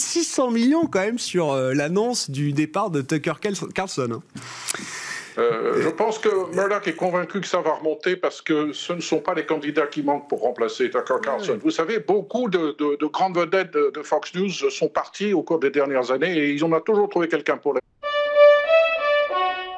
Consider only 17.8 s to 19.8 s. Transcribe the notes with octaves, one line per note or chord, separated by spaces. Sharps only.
D5
D5
E5
D5
F#4